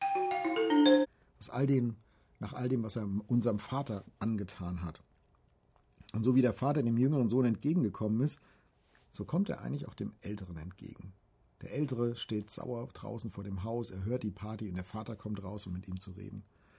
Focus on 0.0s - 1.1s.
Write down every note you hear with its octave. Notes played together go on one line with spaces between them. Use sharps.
G5
F#4
F5
E4
A4
D4
C5